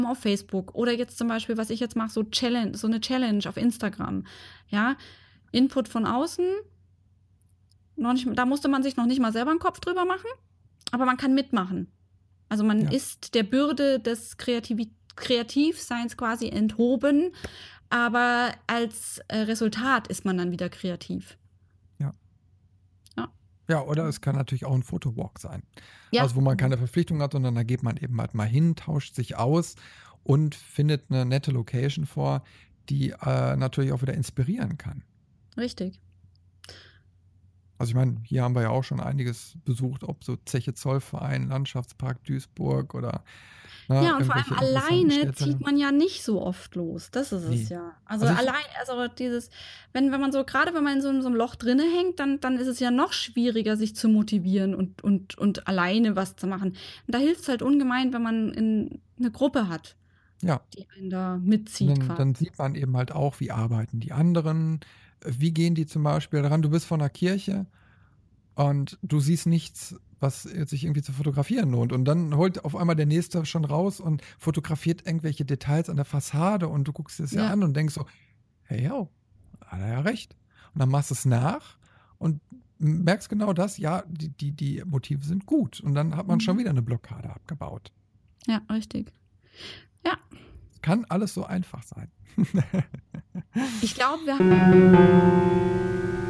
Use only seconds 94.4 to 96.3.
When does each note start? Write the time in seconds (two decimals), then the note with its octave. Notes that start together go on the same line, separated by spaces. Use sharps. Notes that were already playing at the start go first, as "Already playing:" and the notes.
Already playing: F#3
94.51 F#3
94.72 F#3
94.93 F3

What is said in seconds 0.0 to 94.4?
auf Facebook oder jetzt zum Beispiel, was ich jetzt mache, so Challenge, so eine Challenge auf Instagram. Ja, Input von außen. Noch nicht, da musste man sich noch nicht mal selber einen Kopf drüber machen, aber man kann mitmachen. Also man ja. ist der Bürde des Kreativ Kreativseins quasi enthoben, aber als äh, Resultat ist man dann wieder kreativ. Ja, oder es kann natürlich auch ein Fotowalk sein. Ja. Also wo man keine Verpflichtung hat, sondern da geht man eben halt mal hin, tauscht sich aus und findet eine nette Location vor, die äh, natürlich auch wieder inspirieren kann. Richtig. Also ich meine, hier haben wir ja auch schon einiges besucht, ob so Zeche Zollverein, Landschaftspark Duisburg oder na, ja, und vor allem alleine zieht man ja nicht so oft los. Das ist nee. es ja. Also, also allein, also dieses, wenn, wenn man so, gerade wenn man in so, so einem Loch drinne hängt, dann, dann ist es ja noch schwieriger, sich zu motivieren und, und, und alleine was zu machen. Und da hilft es halt ungemein, wenn man in, eine Gruppe hat. Ja. Die einen da mitzieht. Dann, dann, sieht man eben halt auch, wie arbeiten die anderen, wie gehen die zum Beispiel daran. Du bist von der Kirche und du siehst nichts was sich irgendwie zu fotografieren lohnt. Und dann holt auf einmal der Nächste schon raus und fotografiert irgendwelche Details an der Fassade und du guckst es ja. ja an und denkst so, hey, ja, hat er ja recht. Und dann machst du es nach und merkst genau das, ja, die, die, die Motive sind gut. Und dann hat man mhm. schon wieder eine Blockade abgebaut. Ja, richtig. Ja. Kann alles so einfach sein. ich glaube, wir